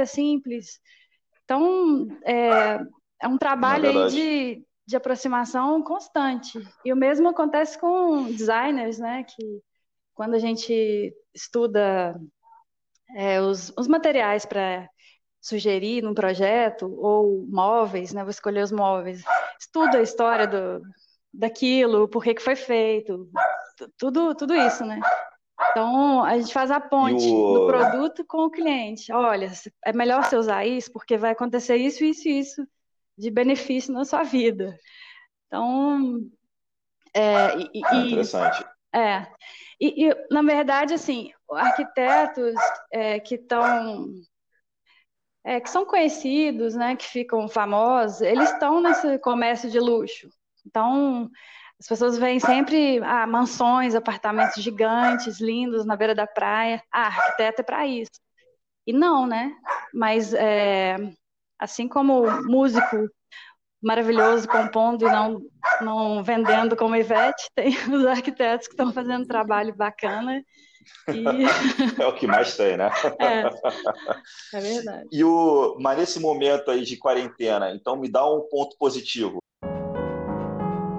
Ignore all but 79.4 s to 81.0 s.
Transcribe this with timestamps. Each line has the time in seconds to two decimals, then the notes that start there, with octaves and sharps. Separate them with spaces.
79.62 F#1 E2 C#3 G#3 C#4 C#5
79.95 D#2 D#3 F#3 C#4 B4
80.27 G#1 G#2 D#3 F#3 C#4
80.59 F#1 F#2 E3 G#4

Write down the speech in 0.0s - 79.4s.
simples. Então, é, é um trabalho aí de, de aproximação constante. E o mesmo acontece com designers, né, que quando a gente estuda é, os, os materiais para sugerir num projeto, ou móveis, né? Vou escolher os móveis. Estuda a história do, daquilo, por que, que foi feito, tudo, tudo isso, né? Então, a gente faz a ponte o... do produto com o cliente. Olha, é melhor você usar isso porque vai acontecer isso, isso e isso de benefício na sua vida. Então, é, e, é interessante. É, e, e, na verdade, assim, arquitetos é, que estão é, que são conhecidos, né, que ficam famosos, eles estão nesse comércio de luxo. Então, as pessoas veem sempre ah, mansões, apartamentos gigantes, lindos, na beira da praia. Ah, arquiteto é para isso. E não, né? Mas é, assim como músico maravilhoso compondo e não, não vendendo como Ivete, tem os arquitetos que estão fazendo trabalho bacana e... é o que mais tem, né? É, é verdade. E o, mas nesse momento aí de quarentena, então me dá um ponto positivo.